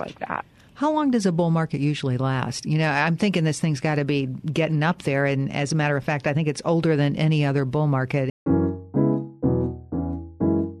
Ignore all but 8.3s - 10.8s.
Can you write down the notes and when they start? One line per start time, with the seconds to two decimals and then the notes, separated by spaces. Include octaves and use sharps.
8.46 F#2 E3 C#4
8.94 C#3 G#3 B3 E4
9.43 E2 B2 F#3 B3
9.92 E2 E3 C#4 E4
10.40 F#2 E3 G#3 C#4 E4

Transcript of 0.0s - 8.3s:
like that. How long does a bull market usually last? You know, I'm thinking this thing's got to be getting up there. And as a matter of fact, I think it's older than any other bull market